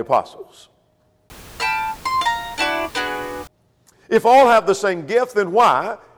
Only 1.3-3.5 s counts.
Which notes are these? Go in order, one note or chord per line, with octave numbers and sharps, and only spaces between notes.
G5 A5 B5 F6
C6
F5 A#5
D4 E4 F#4 D5
B3 D4 F#4 G#4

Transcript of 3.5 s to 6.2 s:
If all have the same gift, then why